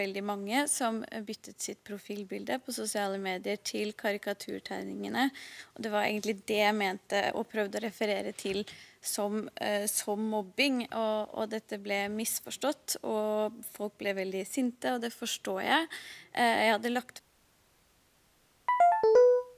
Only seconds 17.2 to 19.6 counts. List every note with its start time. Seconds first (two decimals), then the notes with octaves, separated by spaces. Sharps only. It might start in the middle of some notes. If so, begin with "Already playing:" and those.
18.68 B5
18.80 F5
18.92 A5
19.03 A4
19.15 B4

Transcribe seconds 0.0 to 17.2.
veldig mange som byttet sitt profilbilde på sosiale medier til karikaturtegningene. Og det var egentlig det jeg mente og prøvde å referere til som, eh, som mobbing. Og, og, dette ble misforstått, og folk ble veldig sinte, og det forstår jeg. Eh, jeg hadde lagt